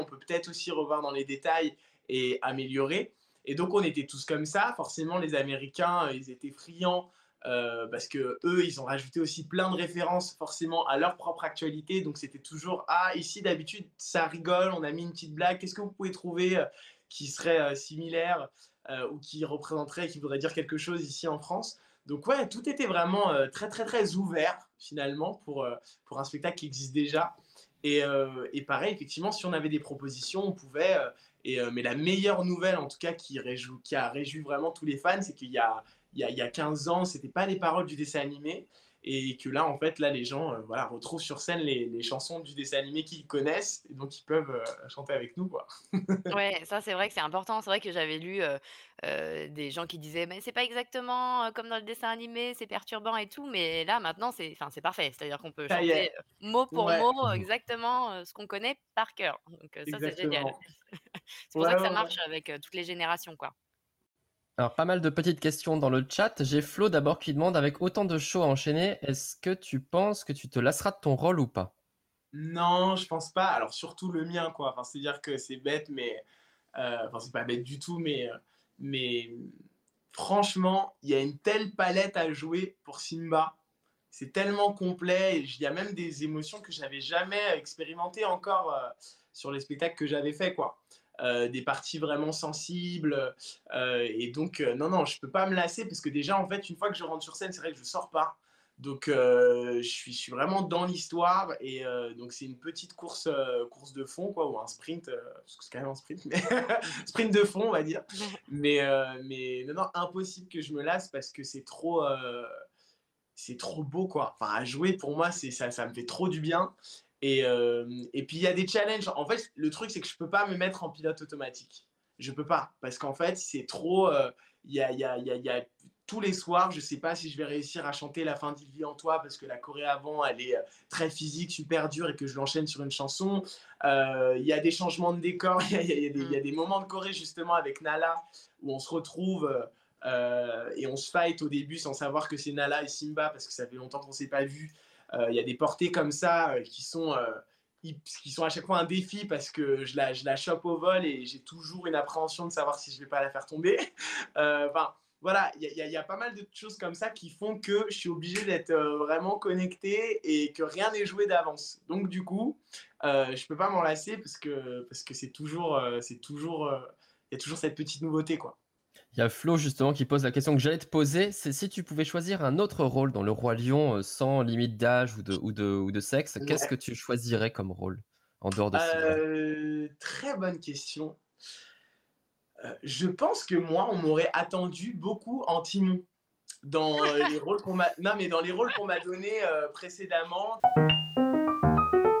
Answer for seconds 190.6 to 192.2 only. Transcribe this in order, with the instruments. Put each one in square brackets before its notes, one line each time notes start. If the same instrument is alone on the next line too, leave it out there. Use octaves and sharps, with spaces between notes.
[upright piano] F#5
D#3
F7
C4
D#4
D6
D#2
D#6
F#4
A4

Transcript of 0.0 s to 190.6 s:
peut peut-être aussi revoir dans les détails et améliorer. Et donc on était tous comme ça. Forcément, les Américains, ils étaient friands euh, parce que eux, ils ont rajouté aussi plein de références forcément à leur propre actualité. Donc c'était toujours ah ici d'habitude ça rigole, on a mis une petite blague. Qu'est-ce que vous pouvez trouver euh, qui serait euh, similaire ou qui représenterait, qui voudrait dire quelque chose ici en France? Donc ouais, tout était vraiment très très très ouvert finalement pour pour un spectacle qui existe déjà. Et pareil, effectivement, si on avait des propositions, on pouvait. Et, euh, mais la meilleure nouvelle, en tout cas, qui, réjoue, qui a réjoui vraiment tous les fans, c'est qu'il y a 15 ans, c'était pas les paroles du dessin animé. Et que là, en fait, là, les gens euh, voilà, retrouvent sur scène les, les chansons du dessin animé qu'ils connaissent. Et donc, ils peuvent euh, chanter avec nous. Quoi. Ouais, ça c'est vrai que c'est important. C'est vrai que j'avais lu euh, des gens qui disaient mais c'est pas exactement comme dans le dessin animé, c'est perturbant et tout. Mais là maintenant c'est, enfin c'est parfait. C'est-à-dire qu'on peut Ça y chanter mot pour Ouais. mot exactement ce qu'on connaît par cœur. Donc ça c'est génial. C'est pour Ouais, ça que ça ouais, marche avec toutes les générations quoi. Alors, pas mal de petites questions dans le chat. J'ai Flo d'abord qui demande, avec autant de shows à enchaîner, est-ce que tu penses que tu te lasseras de ton rôle ou pas? Non, je pense pas. Alors, surtout le mien, quoi. Enfin, c'est-à-dire que c'est bête, mais. euh, enfin, c'est pas bête du tout, mais. euh, mais franchement, il y a une telle palette à jouer pour Simba. C'est tellement complet. et Il y a même des émotions que j'avais jamais expérimentées encore euh, sur les spectacles que j'avais fait, quoi. Euh, des parties vraiment sensibles. euh, et donc, euh, non, non, je peux pas me lasser parce que déjà, en fait, une fois que je rentre sur scène, c'est vrai que je sors pas. Donc, je, suis, je suis vraiment dans l'histoire. Et donc, c'est une petite course, course de fond, quoi, ou un sprint, parce que c'est quand même un sprint, mais sprint de fond, on va dire. Mais, mais non, non, impossible que je me lasse parce que c'est trop, c'est trop beau, quoi. Enfin, à jouer, pour moi, ça, ça me fait trop du bien. Et, euh, et puis, il y a des challenges. En fait, le truc, c'est que je peux pas me mettre en pilote automatique. Je peux pas, parce qu'en fait, c'est trop. euh, Il y, a, y, a, y, y a tous les soirs, je sais pas si je vais réussir à chanter la fin d'Il en toi parce que la choré avant, elle est euh, très physique, super dure et que je l'enchaîne sur une chanson. Il y a des changements de décor, il y, a- des- moments de choré justement avec Nala où on se retrouve et on se fight au début sans savoir que c'est Nala et Simba parce que ça fait longtemps qu'on s'est pas vu. Euh, Il y a des portées comme ça euh, qui sont euh, qui sont à chaque fois un défi parce que je la, je la chope au vol et j'ai toujours une appréhension de savoir si je vais pas la faire tomber. Euh, Enfin, voilà, il y, y y a pas mal de choses comme ça qui font que je suis obligé d'être vraiment connecté et que rien n'est joué d'avance. Donc du coup, euh, je peux pas m'en lasser parce que parce que c'est toujours c'est toujours il y a toujours cette petite nouveauté quoi. Il y a Flo justement qui pose la question que j'allais te poser, c'est si tu pouvais choisir un autre rôle dans le Roi Lion euh, sans limite d'âge ou de, ou, de, ou de sexe, Ouais. qu'est-ce que tu choisirais comme rôle en dehors de ça Euh, très bonne question. Euh, je pense que moi, on m'aurait attendu beaucoup en Timon. Dans les rôles qu'on m'a non mais dans les rôles qu'on m'a donné euh, précédemment,